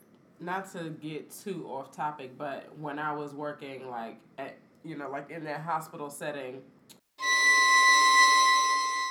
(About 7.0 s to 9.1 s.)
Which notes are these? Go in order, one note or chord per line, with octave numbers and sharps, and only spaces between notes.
C6 B6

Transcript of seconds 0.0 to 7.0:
not to get too off topic, but when I was working like at you know like in that hospital setting